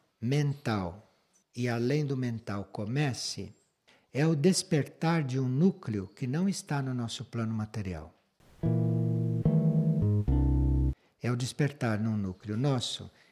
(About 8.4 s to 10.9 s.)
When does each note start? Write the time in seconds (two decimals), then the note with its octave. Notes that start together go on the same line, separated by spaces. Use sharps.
8.63 A#2 E3
9.45 D#3 E3 G3 A3
10.02 G#2
10.28 C2 D4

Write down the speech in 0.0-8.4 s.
mental e além do mental comece é o despertar de um núcleo que não está no nosso plano material.